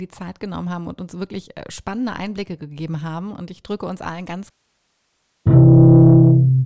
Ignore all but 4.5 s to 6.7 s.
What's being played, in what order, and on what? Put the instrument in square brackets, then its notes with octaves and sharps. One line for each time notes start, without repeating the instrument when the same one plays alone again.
[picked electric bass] G#2 C3 [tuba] E3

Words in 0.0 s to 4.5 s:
die Zeit genommen haben und uns wirklich äh, spannende Einblicke gegeben haben. Und ich drücke uns allen ganz,